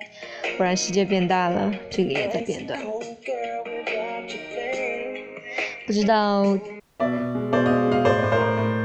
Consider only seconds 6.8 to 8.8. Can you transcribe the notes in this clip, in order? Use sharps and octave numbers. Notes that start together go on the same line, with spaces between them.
B2 D5 E5
B2
G#3
B2 C5 D5
G#3 D#5 F5
G#3 D#5 F5
A2 C5 D5
A2
A#4 C5
A2
A2